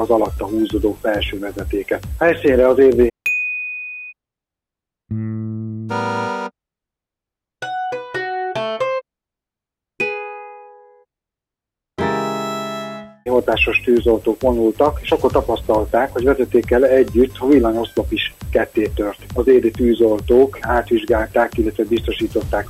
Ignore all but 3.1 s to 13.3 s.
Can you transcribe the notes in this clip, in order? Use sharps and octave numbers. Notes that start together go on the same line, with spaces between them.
D#7
A2
G3 B3 A#4
F#5
B4
F#4
A3
C5
G#4 B4 D#7
C#3 E3 G#3 G4 A#4 E5 A6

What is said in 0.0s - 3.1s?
az alatta húzódó felső vezetéket. Helyszínre az érdi